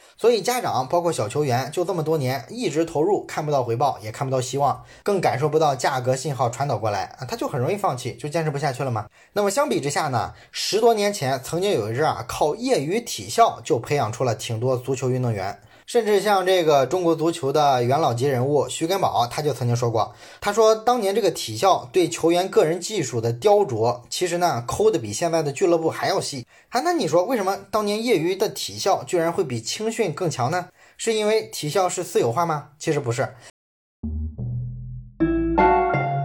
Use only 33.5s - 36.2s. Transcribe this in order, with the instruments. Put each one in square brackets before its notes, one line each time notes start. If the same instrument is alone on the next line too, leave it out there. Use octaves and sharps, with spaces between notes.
[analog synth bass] D#2
E1
[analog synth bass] A1 [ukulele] E4
[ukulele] F#4 F5 A5
[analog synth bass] C#3 [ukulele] F5